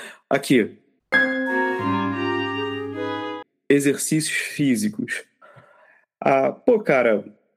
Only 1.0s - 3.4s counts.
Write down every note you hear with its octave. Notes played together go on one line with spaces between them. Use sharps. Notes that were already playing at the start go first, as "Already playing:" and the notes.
C4 C5 G#6 C7
A#3 F#4 A#5
G#2 G3 C#4 F4
F4 G4 A#5
G#4
D#4 G#4 B4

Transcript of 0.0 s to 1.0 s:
Aqui,